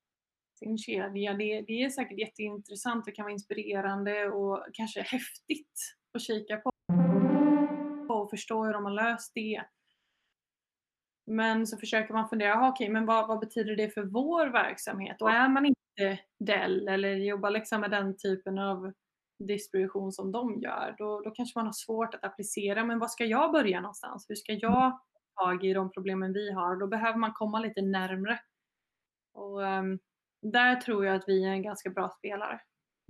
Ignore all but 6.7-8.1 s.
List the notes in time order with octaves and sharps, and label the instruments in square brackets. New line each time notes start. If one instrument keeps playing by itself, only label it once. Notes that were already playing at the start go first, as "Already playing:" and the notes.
[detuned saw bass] F3
C4
G3
C4
D4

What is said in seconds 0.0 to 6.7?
sin kedja. Det, det är säkert jätteintressant och kan vara inspirerande och kanske häftigt att kika på